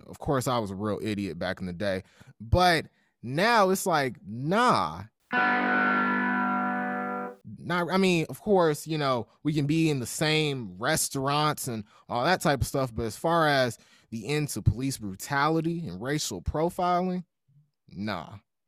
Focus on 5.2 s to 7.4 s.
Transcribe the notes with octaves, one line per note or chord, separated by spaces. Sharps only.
G3 B3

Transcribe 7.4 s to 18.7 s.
not. I mean, of course, you know, we can be in the same restaurants and all that type of stuff, but as far as the end to police brutality and racial profiling, nah,